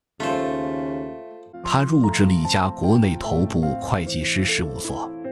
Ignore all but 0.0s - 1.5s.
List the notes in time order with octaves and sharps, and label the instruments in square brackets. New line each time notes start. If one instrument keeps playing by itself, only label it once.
[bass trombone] D#2 [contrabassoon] C#3 [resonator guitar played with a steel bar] A3 [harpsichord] F4 C5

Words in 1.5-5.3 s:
他入职了一家国内头部会计师事务所。